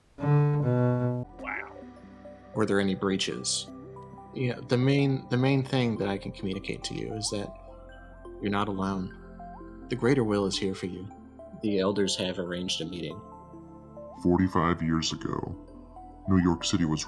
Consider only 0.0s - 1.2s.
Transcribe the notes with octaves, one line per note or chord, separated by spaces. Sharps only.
D3
B2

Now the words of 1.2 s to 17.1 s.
wow. Were there any breaches? Yeah, the main the main thing that I can communicate to you is that you're not alone. The greater will is here for you. The elders have arranged a meeting. 45 years ago, New York City was